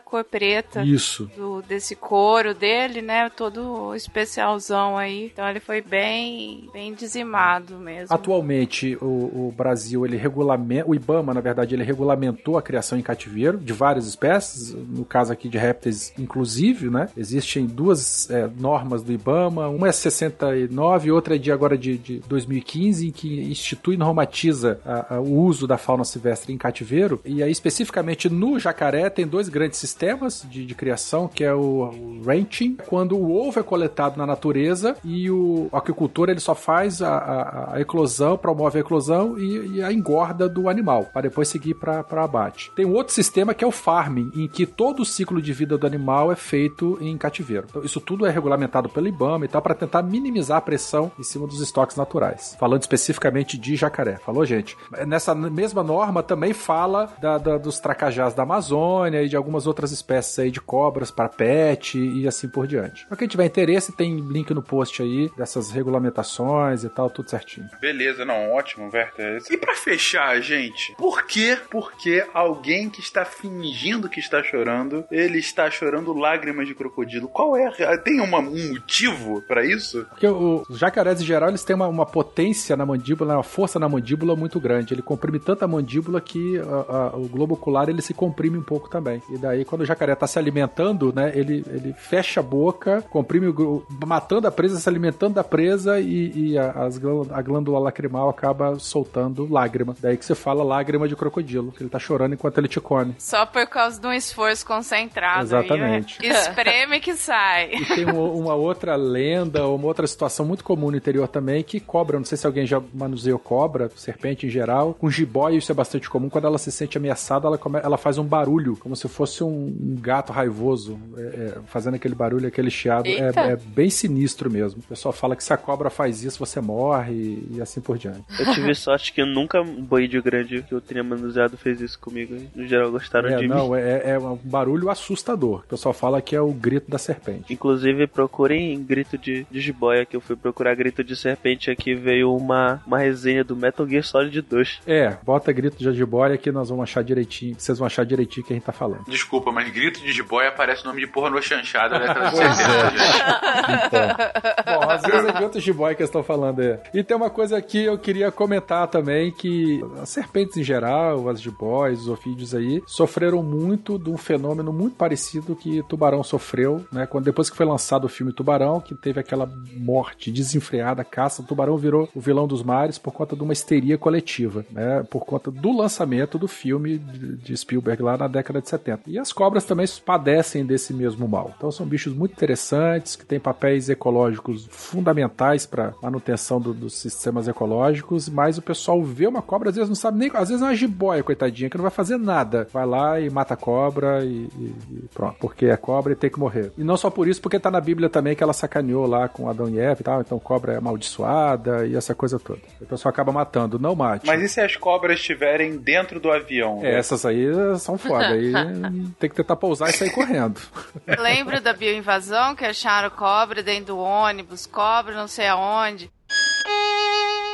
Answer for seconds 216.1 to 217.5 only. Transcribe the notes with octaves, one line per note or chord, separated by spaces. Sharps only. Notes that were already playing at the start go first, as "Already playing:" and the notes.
G#6
G#4